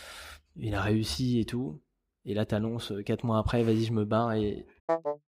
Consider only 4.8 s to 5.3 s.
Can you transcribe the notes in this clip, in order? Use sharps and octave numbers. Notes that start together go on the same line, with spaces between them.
E3
D3